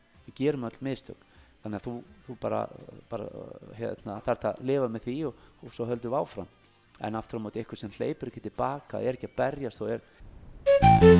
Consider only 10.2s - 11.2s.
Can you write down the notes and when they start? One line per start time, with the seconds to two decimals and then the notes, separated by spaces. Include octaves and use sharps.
10.67 C#5
10.82 A1 G5
11.01 F2 A4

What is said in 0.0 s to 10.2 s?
Við gerum öll mistök. Þannig að þú, þú bara, bara hérna, þarf að lifa með því og, og svo höldum við áfram. En aftur á móti eitthvað sem hleypur ekki tilbaka er ekki að berjast og er